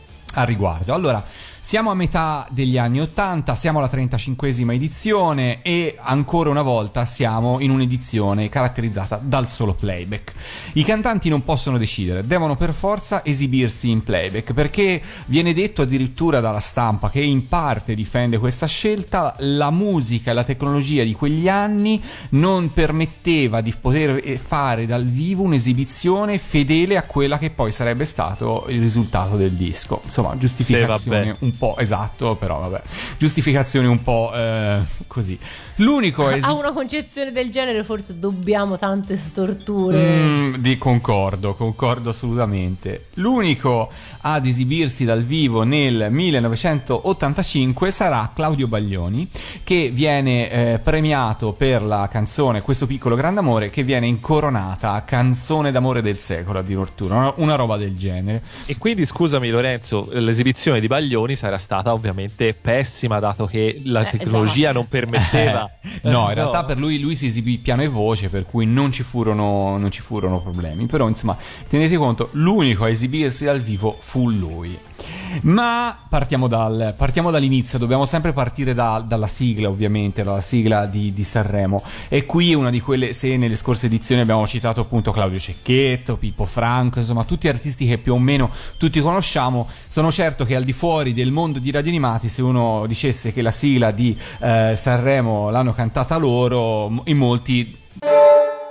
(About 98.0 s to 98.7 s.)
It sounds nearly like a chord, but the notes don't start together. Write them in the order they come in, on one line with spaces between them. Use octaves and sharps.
D4 G#3 A4